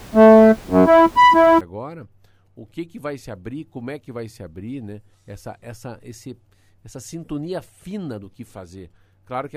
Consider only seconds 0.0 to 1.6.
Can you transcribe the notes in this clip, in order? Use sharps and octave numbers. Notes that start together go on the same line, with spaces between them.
A3
F#2
E4
B5
E4